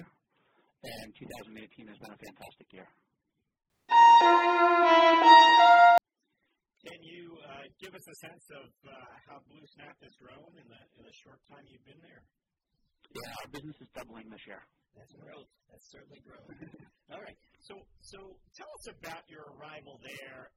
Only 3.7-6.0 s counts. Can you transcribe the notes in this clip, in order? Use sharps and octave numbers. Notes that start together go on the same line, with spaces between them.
A#5
F4
E4
A#5
F5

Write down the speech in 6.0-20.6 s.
Can you uh, give us a sense of uh, how BlueSnap has grown in the, in the short time you've been there? Yeah, our business is doubling this year. That's growth. That's certainly growth. All right. So, so tell us about your arrival there.